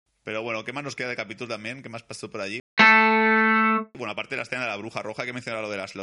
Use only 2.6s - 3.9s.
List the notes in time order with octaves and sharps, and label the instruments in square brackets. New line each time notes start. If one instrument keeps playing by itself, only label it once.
[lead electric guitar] A3 A4